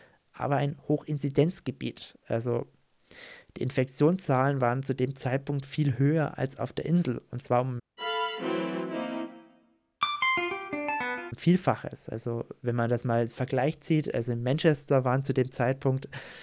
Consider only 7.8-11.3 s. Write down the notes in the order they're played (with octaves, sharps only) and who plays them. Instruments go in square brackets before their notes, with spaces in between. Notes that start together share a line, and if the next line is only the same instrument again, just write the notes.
[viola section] A4 F5 B5
E3 F#3 A3 C4
A#3 C4 D#4 E4
[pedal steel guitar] D6
C6
F4
G4
D4
A5
B3
F4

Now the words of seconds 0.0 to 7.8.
aber ein Hochinzidenzgebiet. Also die Infektionszahlen waren zu dem Zeitpunkt viel höher als auf der Insel und zwar um